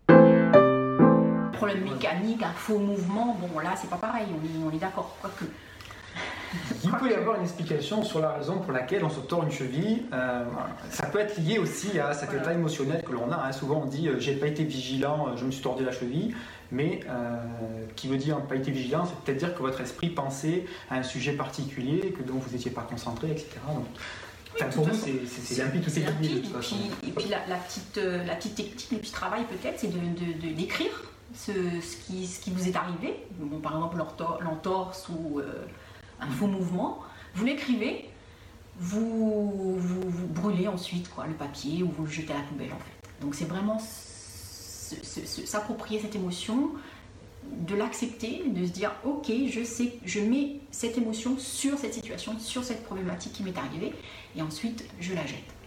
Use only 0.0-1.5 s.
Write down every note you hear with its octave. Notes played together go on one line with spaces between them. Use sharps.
E3 A3 C4 C5
C3 D5
E3 A3 C4